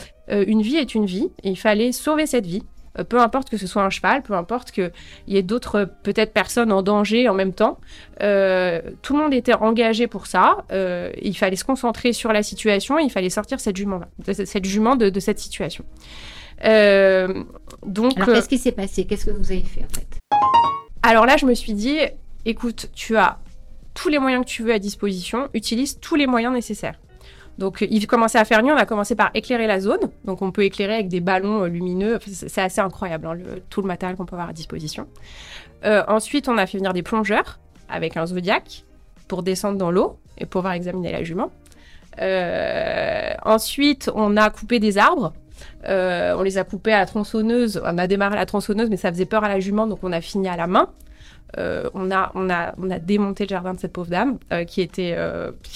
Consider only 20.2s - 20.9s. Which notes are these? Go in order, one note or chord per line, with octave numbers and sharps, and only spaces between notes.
G#5
C6
A#5
C#6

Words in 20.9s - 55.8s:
alors là, je me suis dit, écoute, tu as tous les moyens que tu veux à disposition, utilise tous les moyens nécessaires. Donc, il commençait à faire nuit, on a commencé par éclairer la zone. Donc, on peut éclairer avec des ballons euh, lumineux. C'est assez incroyable, hein, tout le matériel qu'on peut avoir à disposition. Euh, ensuite, on a fait venir des plongeurs avec un zodiac pour descendre dans l'eau et pouvoir examiner la jument. Euh, ensuite, on a coupé des arbres. On les a coupés à la tronçonneuse. On a démarré la tronçonneuse, mais ça faisait peur à la jument, donc on a fini à la main. Euh, on, a, on, a, on a démonté le jardin de cette pauvre dame, euh, qui, était, euh,